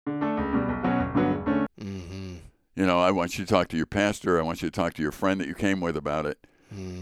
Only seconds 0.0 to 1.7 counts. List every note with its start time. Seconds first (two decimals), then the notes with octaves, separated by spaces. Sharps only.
0.07 D3
0.21 A3 D4 A4
0.37 C#2
0.53 B2 G3
0.69 B1
0.83 B2 F#3 C#4 F#4
1.00 G1
1.15 G2 D3 F#3 B3
1.30 E1
1.46 D3 A3 C#4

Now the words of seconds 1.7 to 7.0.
Mm-hmm. You know, I want you to talk to your pastor. I want you to talk to your friend that you came with about it, Mm-hmm.